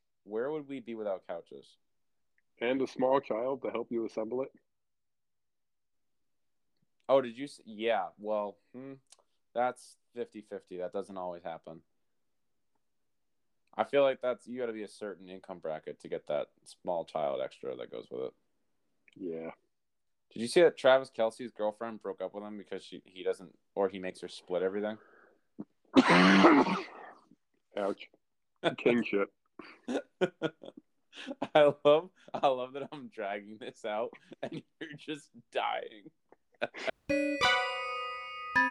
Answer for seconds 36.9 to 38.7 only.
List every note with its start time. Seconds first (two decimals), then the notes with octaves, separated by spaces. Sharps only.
37.09 D4 C#5 B6 D#7
37.41 B4 C5 F#5 B5 D6 D#6 B6 C#7
38.56 C4 B5 G#6 A6 D#7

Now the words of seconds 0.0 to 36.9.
where would we be without couches? And a small child to help you assemble it. Oh, did you? Yeah. Well, hmm, that's 50-50. That doesn't always happen. I feel like that's you got to be a certain income bracket to get that small child extra that goes with it. Yeah. Did you see that Travis Kelce's girlfriend broke up with him because she he doesn't or he makes her split everything? Ouch. King shit. I love I love that I'm dragging this out and you're just dying.